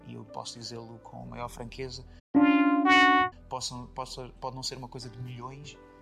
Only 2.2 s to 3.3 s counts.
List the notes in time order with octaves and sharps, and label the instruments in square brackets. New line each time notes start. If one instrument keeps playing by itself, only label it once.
[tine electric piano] C#4 D4 [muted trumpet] F4
[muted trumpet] F#4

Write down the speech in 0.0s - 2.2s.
E eu posso dizê-lo com a maior franqueza.